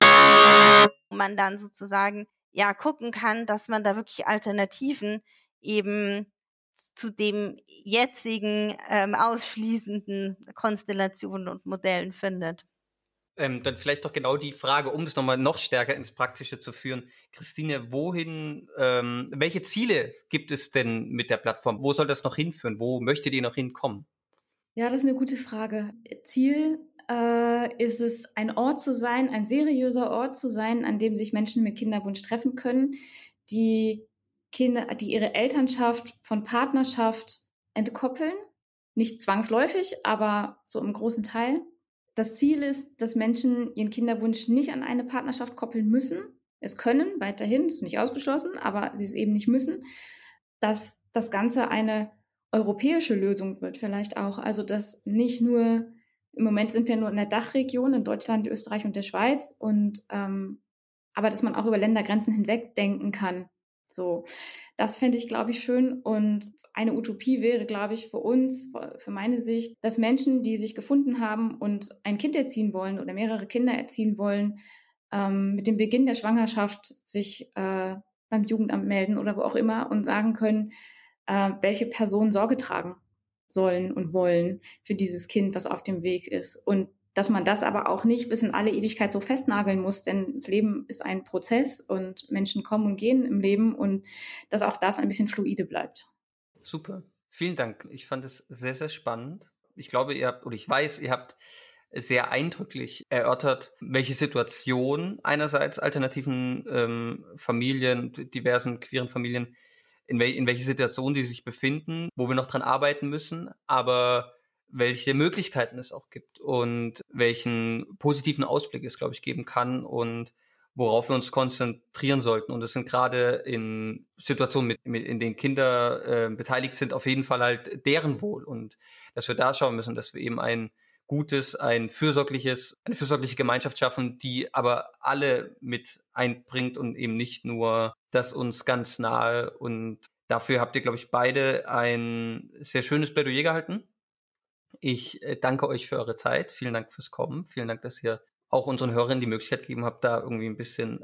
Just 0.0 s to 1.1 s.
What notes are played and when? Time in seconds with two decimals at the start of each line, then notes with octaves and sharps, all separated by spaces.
0.02 G#3 C#5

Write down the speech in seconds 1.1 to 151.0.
man dann sozusagen ja gucken kann, dass man da wirklich Alternativen eben zu dem jetzigen ähm, ausschließenden Konstellationen und Modellen findet. Ähm, dann vielleicht doch genau die Frage, um das nochmal noch stärker ins Praktische zu führen. Christine, wohin, ähm, welche Ziele gibt es denn mit der Plattform? Wo soll das noch hinführen? Wo möchtet ihr noch hinkommen? Ja, das ist eine gute Frage. Ziel äh, ist es, ein Ort zu sein, ein seriöser Ort zu sein, an dem sich Menschen mit Kinderwunsch treffen können, die Kinder, die ihre Elternschaft von Partnerschaft entkoppeln. Nicht zwangsläufig, aber so im großen Teil. Das Ziel ist, dass Menschen ihren Kinderwunsch nicht an eine Partnerschaft koppeln müssen. Es können weiterhin, ist nicht ausgeschlossen, aber sie es eben nicht müssen. Dass das Ganze eine europäische Lösung wird vielleicht auch. Also dass nicht nur, im Moment sind wir nur in der Dachregion, in Deutschland, Österreich und der Schweiz, und ähm, aber dass man auch über Ländergrenzen hinweg denken kann so, das fände ich, glaube ich, schön. Und eine Utopie wäre, glaube ich, für uns, für meine Sicht, dass Menschen, die sich gefunden haben und ein Kind erziehen wollen oder mehrere Kinder erziehen wollen, ähm, mit dem Beginn der Schwangerschaft sich äh, beim Jugendamt melden oder wo auch immer und sagen können, äh, welche Personen Sorge tragen sollen und wollen für dieses Kind, was auf dem Weg ist. Und dass man das aber auch nicht bis in alle Ewigkeit so festnageln muss, denn das Leben ist ein Prozess und Menschen kommen und gehen im Leben und dass auch das ein bisschen fluide bleibt. Super. Vielen Dank. Ich fand es sehr, sehr spannend. Ich glaube, ihr habt, oder ich weiß, ihr habt sehr eindrücklich erörtert, welche Situation einerseits alternativen ähm, Familien, diversen queeren Familien, in, wel in welche Situation die sich befinden, wo wir noch dran arbeiten müssen, aber welche Möglichkeiten es auch gibt und welchen positiven Ausblick es, glaube ich, geben kann und worauf wir uns konzentrieren sollten. Und es sind gerade in Situationen, mit, mit, in denen Kinder äh, beteiligt sind, auf jeden Fall halt deren Wohl. Und dass wir da schauen müssen, dass wir eben ein gutes, ein fürsorgliches, eine fürsorgliche Gemeinschaft schaffen, die aber alle mit einbringt und eben nicht nur das uns ganz nahe. Und dafür habt ihr, glaube ich, beide ein sehr schönes Plädoyer gehalten. Ich äh, danke euch für eure Zeit. Vielen Dank fürs Kommen. Vielen Dank, dass ihr auch unseren Hörern die Möglichkeit gegeben habt, da irgendwie ein bisschen